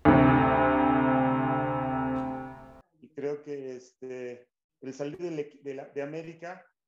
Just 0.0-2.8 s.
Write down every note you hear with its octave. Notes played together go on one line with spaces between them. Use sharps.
D2 C3